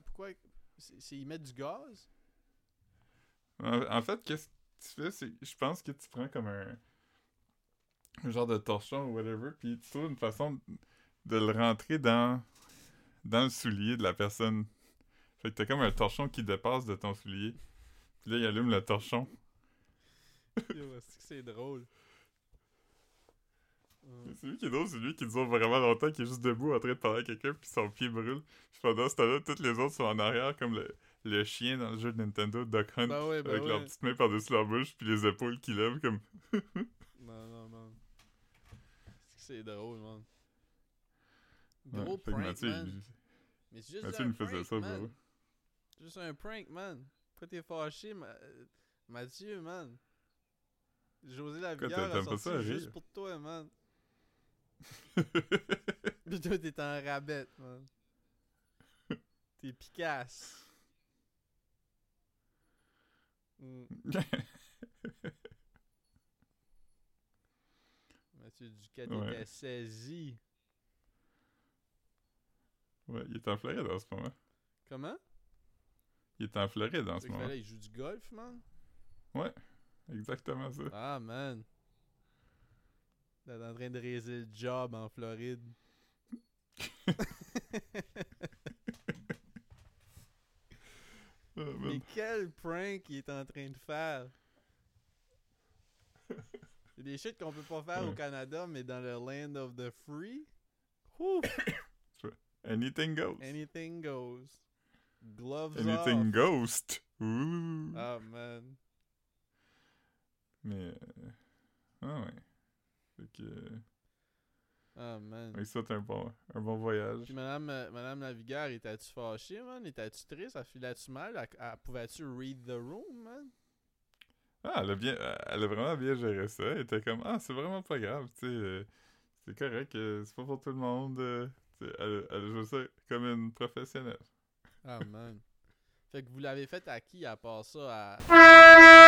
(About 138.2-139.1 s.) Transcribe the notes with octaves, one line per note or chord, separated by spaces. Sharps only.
E4
E4